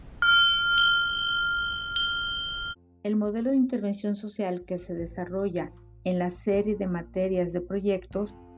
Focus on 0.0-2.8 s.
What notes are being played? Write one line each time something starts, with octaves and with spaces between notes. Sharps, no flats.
F6
G7
G7